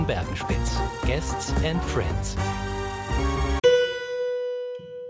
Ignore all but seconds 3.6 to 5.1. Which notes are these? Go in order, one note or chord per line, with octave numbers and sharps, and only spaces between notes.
B4